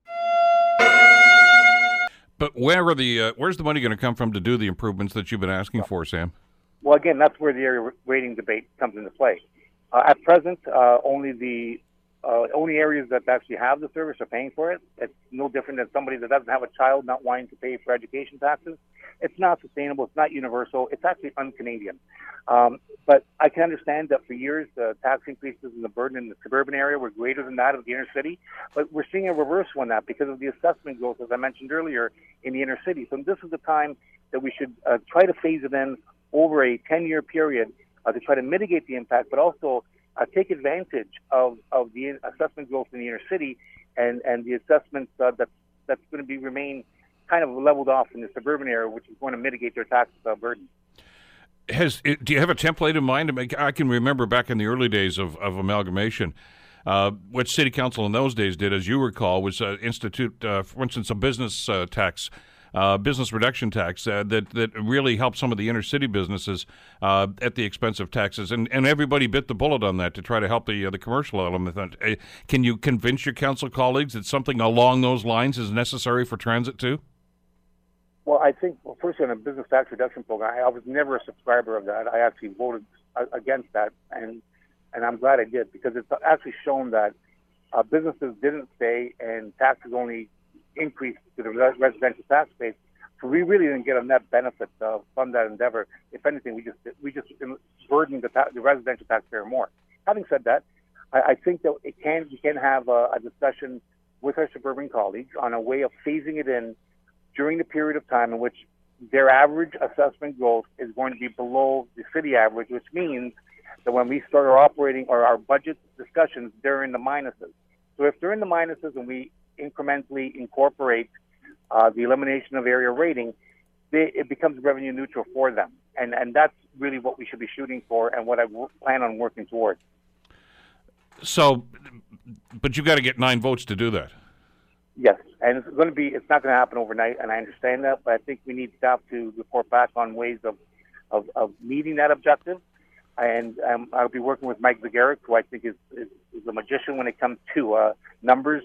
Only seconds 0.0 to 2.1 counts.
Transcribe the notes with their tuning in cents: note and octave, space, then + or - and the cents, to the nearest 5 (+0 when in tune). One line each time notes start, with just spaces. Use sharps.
F5 -30
F5 +45